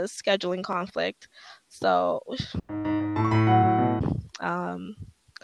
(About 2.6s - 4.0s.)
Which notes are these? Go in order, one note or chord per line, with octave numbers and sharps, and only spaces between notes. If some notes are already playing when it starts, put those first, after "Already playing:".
G#2
G#2
G#2
A2 A5
C#6
A2 B5
F#3 F#5
A2
B2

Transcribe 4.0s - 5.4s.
um,